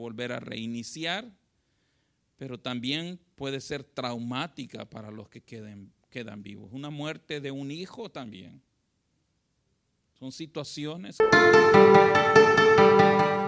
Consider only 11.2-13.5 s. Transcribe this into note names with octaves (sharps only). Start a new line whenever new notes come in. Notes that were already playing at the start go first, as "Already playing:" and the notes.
Already playing: A4
F4
A4
G3
G3
A4
A4
A4
G3
G3
G3